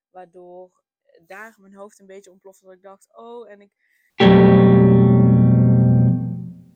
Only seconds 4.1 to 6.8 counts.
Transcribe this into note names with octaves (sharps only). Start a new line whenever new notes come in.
B1 F2 F#3 G3 A3 G4